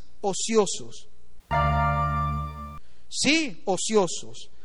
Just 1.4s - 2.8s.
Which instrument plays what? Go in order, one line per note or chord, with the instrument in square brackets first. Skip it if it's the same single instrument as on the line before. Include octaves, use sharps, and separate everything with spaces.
[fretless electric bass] D2 [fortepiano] D5 F5 A#5 [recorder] D6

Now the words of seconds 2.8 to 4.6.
sí, ociosos,